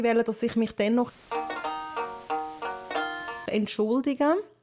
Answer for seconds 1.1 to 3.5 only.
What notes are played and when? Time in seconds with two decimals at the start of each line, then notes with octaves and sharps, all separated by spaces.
1.31 D#3 A#3
1.50 F#4
1.56 F4
1.64 D#3 D#4
1.96 F#3 A#3
2.30 D#3
2.62 F#3 A#3
2.91 F#4
2.95 D#3 F4
3.28 A#3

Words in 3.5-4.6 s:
entschuldige.